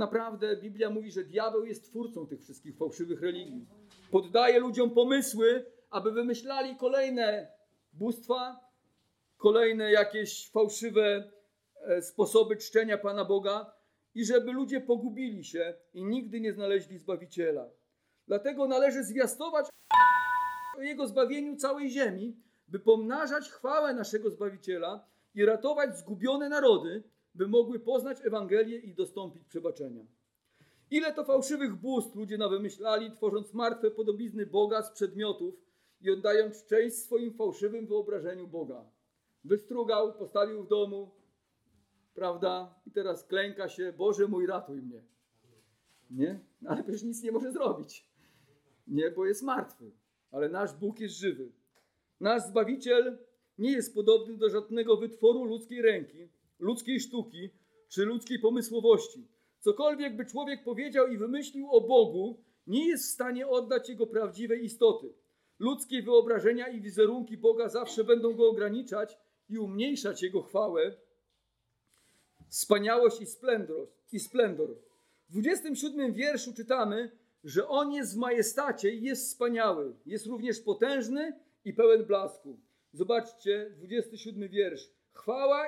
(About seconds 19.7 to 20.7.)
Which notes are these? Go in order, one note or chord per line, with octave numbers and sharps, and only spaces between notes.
A5 B5 F#6 A6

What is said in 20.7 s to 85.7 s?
o Jego zbawieniu całej ziemi, by pomnażać chwałę naszego Zbawiciela i ratować zgubione narody, by mogły poznać Ewangelię i dostąpić przebaczenia. Ile to fałszywych bóstw ludzie nawymyślali, tworząc martwe podobizny Boga z przedmiotów i oddając cześć swoim fałszywym wyobrażeniu Boga. Wystrugał, postawił w domu, prawda? I teraz klęka się, Boże mój, ratuj mnie. Nie? Ale przecież nic nie może zrobić. Nie, bo jest martwy. Ale nasz Bóg jest żywy. Nasz Zbawiciel nie jest podobny do żadnego wytworu ludzkiej ręki, ludzkiej sztuki czy ludzkiej pomysłowości. Cokolwiek by człowiek powiedział i wymyślił o Bogu, nie jest w stanie oddać jego prawdziwej istoty. Ludzkie wyobrażenia i wizerunki Boga zawsze będą go ograniczać i umniejszać jego chwałę. Wspaniałość i splendor. I splendor. W 27 wierszu czytamy, że On jest w majestacie i jest wspaniały. Jest również potężny i pełen blasku. Zobaczcie, 27 wiersz. Chwała